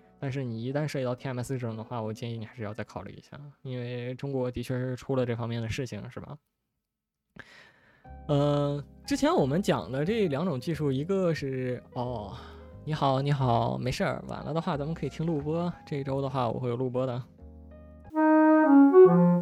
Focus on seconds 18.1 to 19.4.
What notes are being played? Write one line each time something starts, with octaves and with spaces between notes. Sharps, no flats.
D#4
C#4
F#4
F3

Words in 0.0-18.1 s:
但是你一旦涉及到 TMS 这种的话，我建议你还是要再考虑一下，因为中国的确是出了这方面的事情，是吧？呃，之前我们讲的这两种技术，一个是哦，你好，你好，没事儿，晚了的话咱们可以听录播，这一周的话我会有录播的。